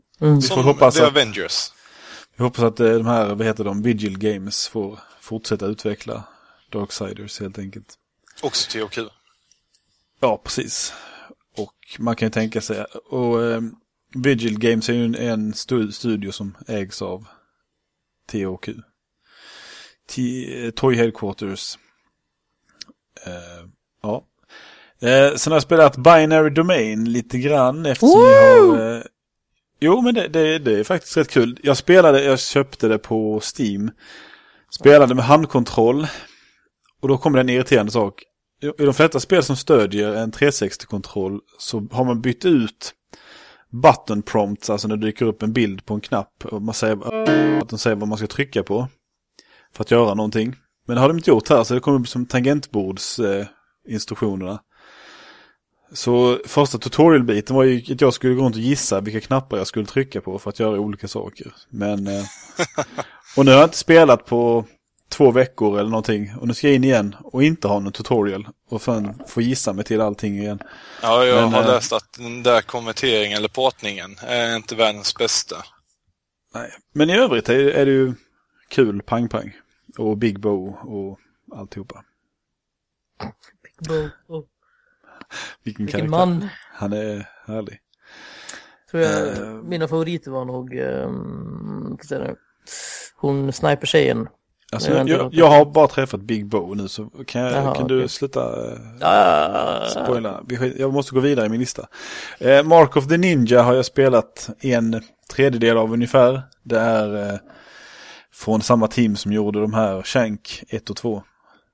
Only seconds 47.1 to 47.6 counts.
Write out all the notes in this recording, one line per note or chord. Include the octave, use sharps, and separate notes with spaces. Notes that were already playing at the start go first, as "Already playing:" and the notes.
Already playing: A3
C#3 D#4 F4